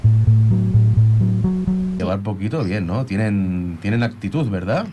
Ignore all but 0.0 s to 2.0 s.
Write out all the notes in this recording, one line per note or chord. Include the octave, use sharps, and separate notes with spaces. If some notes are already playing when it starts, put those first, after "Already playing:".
A2
A2
F#3
A2
A2
F#3
F#3
F#3